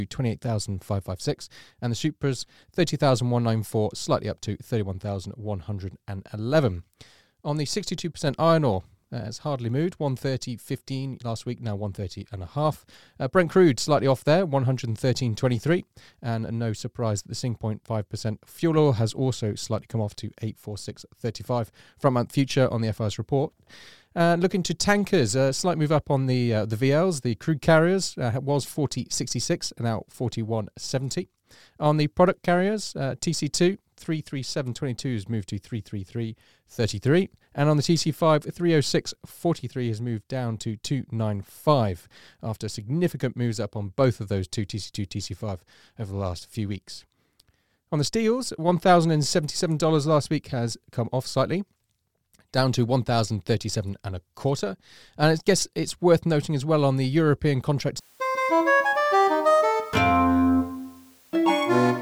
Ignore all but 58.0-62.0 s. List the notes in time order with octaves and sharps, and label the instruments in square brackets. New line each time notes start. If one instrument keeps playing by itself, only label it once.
[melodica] C5
C5
E4
C#5
G#5
D5
G4
D#4
D#5
A4
[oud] F2 C4 F5
[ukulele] E4 E5
[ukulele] D4 G#5 A#5 [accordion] C#6
[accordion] B2 F4